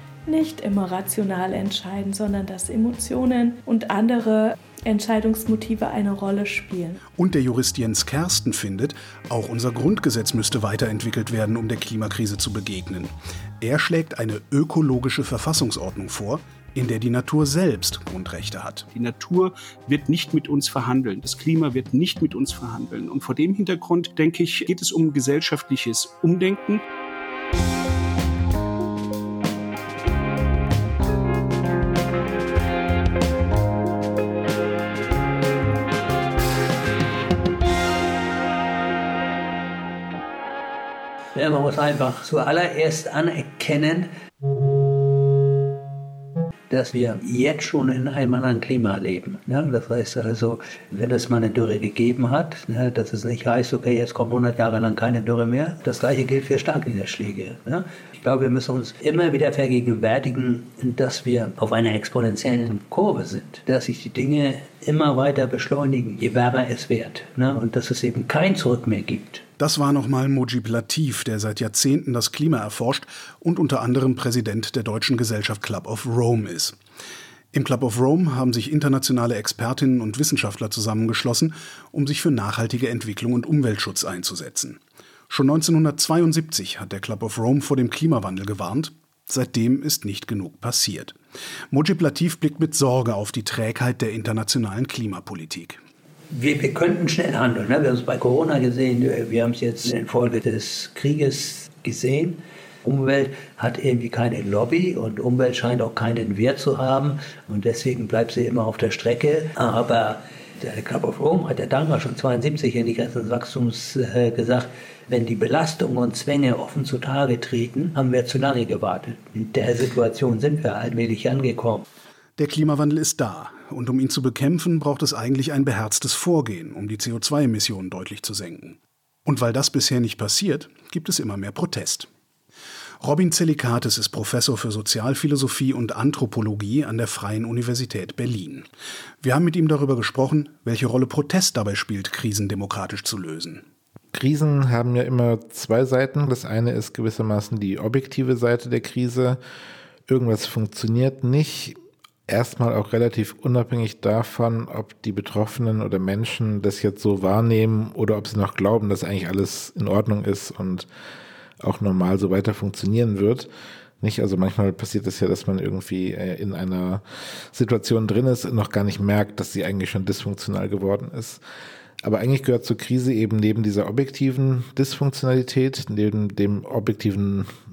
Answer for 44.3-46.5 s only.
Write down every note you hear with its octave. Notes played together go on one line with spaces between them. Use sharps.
C#3
B2
C#3
E3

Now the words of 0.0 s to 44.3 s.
nicht immer rational entscheiden, sondern dass Emotionen und andere Entscheidungsmotive eine Rolle spielen. Und der Jurist Jens Kersten findet, auch unser Grundgesetz müsste weiterentwickelt werden, um der Klimakrise zu begegnen. Er schlägt eine ökologische Verfassungsordnung vor, in der die Natur selbst Grundrechte hat. Die Natur wird nicht mit uns verhandeln, das Klima wird nicht mit uns verhandeln. Und vor dem Hintergrund, denke ich, geht es um gesellschaftliches Umdenken. Ja, man muss einfach zuallererst anerkennen,